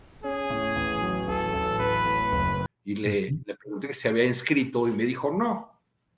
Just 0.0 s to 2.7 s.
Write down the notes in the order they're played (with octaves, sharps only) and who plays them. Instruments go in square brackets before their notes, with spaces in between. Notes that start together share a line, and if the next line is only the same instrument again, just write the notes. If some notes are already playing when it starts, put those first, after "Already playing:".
[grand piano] C#4 [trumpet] G#4
[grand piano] A2
A1
F#3
[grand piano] A1 [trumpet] A4
[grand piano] A1
[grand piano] A1 [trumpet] B4
[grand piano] A2
F#1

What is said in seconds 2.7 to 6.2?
Y le, le pregunté se había inscrito y me dijo, no,